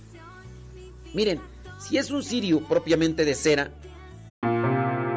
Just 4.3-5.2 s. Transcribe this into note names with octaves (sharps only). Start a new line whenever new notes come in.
A#2
C3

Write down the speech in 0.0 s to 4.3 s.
Miren, si es un cirio propiamente de cera,